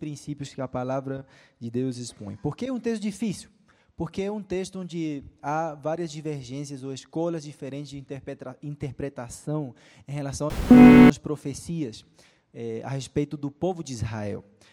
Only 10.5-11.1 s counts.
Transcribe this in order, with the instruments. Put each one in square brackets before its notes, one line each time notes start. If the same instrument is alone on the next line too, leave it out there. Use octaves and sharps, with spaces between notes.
[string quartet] D3 F#3 [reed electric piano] B3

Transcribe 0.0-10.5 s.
princípios que a palavra de Deus expõe. Por que um texto difícil? Porque é um texto onde há várias divergências ou escolas diferentes de interpreta interpretação em relação